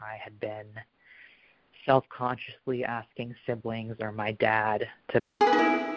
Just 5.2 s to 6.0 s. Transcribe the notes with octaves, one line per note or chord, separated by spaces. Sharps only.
G#4
B4
D#4
E4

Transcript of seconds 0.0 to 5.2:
I had been self consciously asking siblings or my dad to